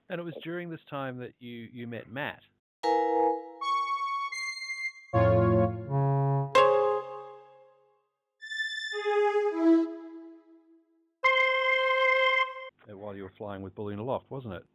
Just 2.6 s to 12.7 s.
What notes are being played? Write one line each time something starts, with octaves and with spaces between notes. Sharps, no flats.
E4 A#4 B4 F5 G#5 A#5
C#6
C7
F2 A2 F4 C#5
C#3
G#4 C5 C#5
A6
G#4
E4
C5 C6